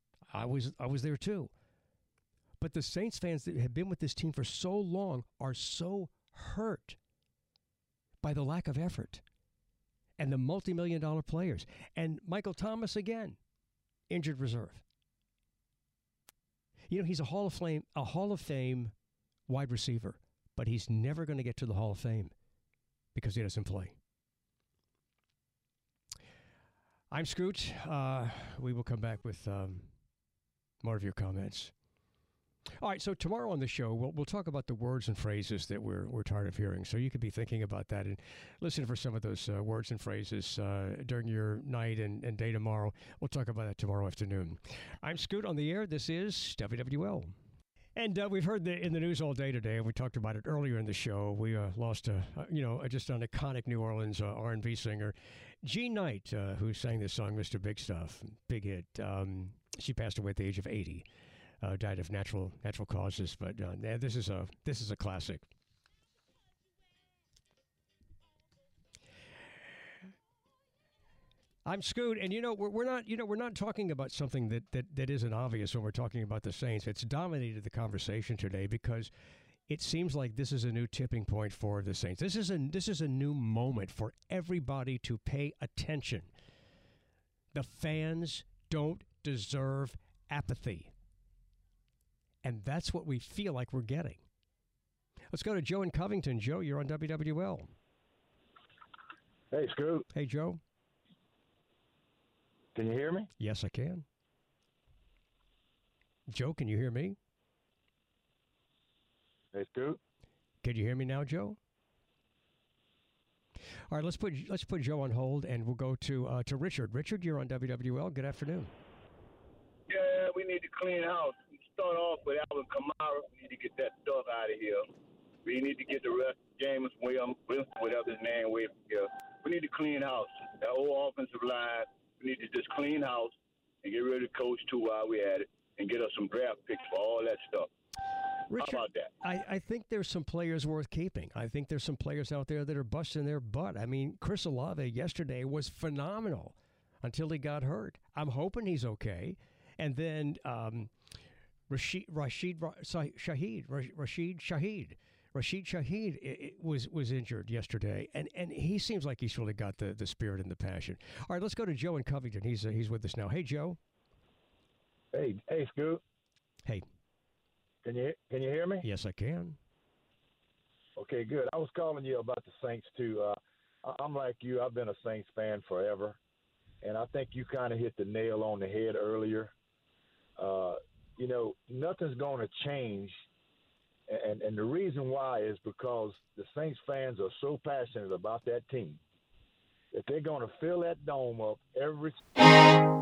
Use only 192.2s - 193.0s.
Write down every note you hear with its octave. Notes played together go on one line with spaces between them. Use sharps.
D#3 C4 D#4 G#4